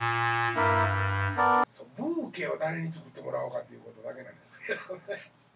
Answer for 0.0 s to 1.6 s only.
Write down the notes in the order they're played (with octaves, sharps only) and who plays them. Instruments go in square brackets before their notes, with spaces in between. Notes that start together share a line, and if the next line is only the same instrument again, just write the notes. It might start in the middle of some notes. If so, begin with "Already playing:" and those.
Already playing: [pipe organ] A#2
[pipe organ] G2 [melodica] A#3 E4 A#4 E5
[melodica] B3 D4 A#4 D5